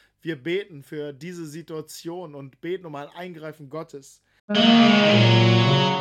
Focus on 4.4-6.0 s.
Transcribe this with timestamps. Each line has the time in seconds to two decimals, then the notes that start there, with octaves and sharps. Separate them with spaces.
4.50 G#3
4.56 F#3 A#3
4.67 D#3
4.77 C#3
4.83 G#3
4.89 D#3
5.03 D#3
5.10 A#2 F#3
5.65 C#3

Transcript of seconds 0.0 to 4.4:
Wir beten für diese Situation und beten um ein Eingreifen Gottes.